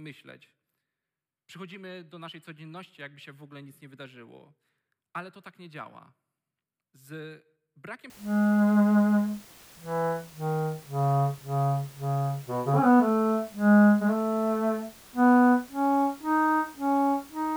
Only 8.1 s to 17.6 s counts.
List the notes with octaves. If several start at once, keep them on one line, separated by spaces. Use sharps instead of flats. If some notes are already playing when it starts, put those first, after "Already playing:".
G#3
E3
D#3
C#3
C#3
C#3
B2
C#3
C#4
B3
A3
G#3
G#3
A3
B3
C#4
D#4
C#4
D#4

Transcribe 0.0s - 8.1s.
myśleć. Przychodzimy do naszej codzienności, jakby się w ogóle nic nie wydarzyło. Ale to tak nie działa. Z brakiem